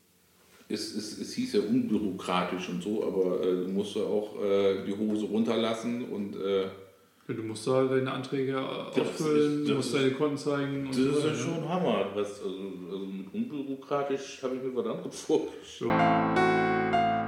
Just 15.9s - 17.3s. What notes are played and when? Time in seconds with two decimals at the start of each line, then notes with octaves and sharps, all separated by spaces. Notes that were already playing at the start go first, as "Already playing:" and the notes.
Already playing: A1 A2 A3 C4
15.99 F5
16.36 F#4
16.93 F5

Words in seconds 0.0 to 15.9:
es, es, es hieß ja unbürokratisch und so, aber äh, du musst ja auch äh, die Hose runterlassen und äh, Du musst da deine Anträge Das ausfüllen, du musst das deine Konten zeigen. das so ist ja weiter, ne? schon Hammer. Was, also, also unbürokratisch habe ich mir was anderes vorgestellt.